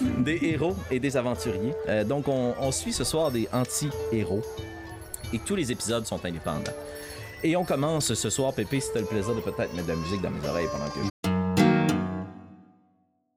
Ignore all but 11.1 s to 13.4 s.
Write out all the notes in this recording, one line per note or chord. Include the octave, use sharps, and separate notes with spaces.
F#2
D#3 F#3 A#3
F#2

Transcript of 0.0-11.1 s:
des héros et des aventuriers. Euh, donc on, on suit ce soir des anti-héros et tous les épisodes sont indépendants. Et on commence ce soir, Pépé, si t'as le plaisir de peut-être mettre de la musique dans mes oreilles pendant que je.